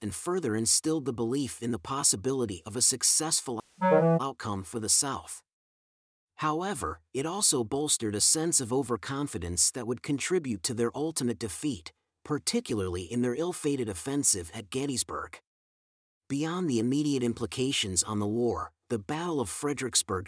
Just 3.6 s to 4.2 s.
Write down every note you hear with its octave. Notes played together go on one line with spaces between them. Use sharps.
F#3
D#3
E3